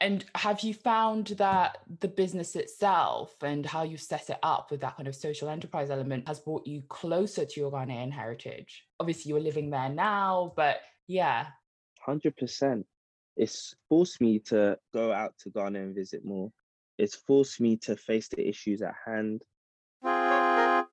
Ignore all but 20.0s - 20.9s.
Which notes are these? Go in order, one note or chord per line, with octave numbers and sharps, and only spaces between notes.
C4 F4 G#4
C#5
A#4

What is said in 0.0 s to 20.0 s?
And have you found that the business itself and how you set it up with that kind of social enterprise element has brought you closer to your Ghanaian heritage? Obviously, you're living there now, but yeah. 100%. It's forced me to go out to Ghana and visit more. It's forced me to face the issues at hand